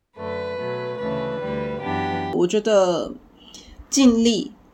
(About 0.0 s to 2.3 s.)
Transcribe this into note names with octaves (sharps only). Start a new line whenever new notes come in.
F#2 D3 A3 B4
B2 F#3 A3
D2 C#3 E3 A3 B4
D2 D3 G3
F#2 E3 B3 D4 G4